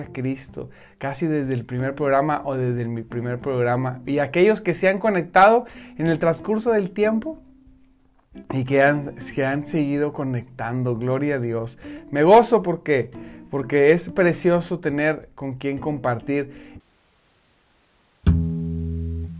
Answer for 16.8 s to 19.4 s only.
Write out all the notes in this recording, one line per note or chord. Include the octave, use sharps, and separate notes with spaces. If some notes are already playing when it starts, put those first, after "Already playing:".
E2